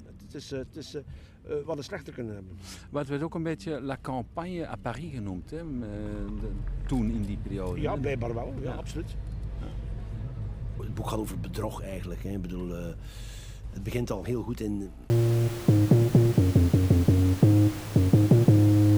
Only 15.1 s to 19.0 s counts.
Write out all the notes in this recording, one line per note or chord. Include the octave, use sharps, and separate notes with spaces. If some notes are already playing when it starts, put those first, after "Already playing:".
Already playing: A#2
G#2
A#2
A#2
F#2
F2
F#2
F2
F#2
G#2
F#2
G#2
A#2
G#2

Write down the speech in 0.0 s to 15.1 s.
het is, eh, het is eh, wat een slechter kunnen hebben. Het werd ook een beetje La Campagne à Paris genoemd, hè? de- toen in die periode. Ja, hè? blijkbaar wel. Ja, Ja. absoluut. Het boek gaat over bedrog eigenlijk. Hè. Ik bedoel, eh, het begint al heel goed in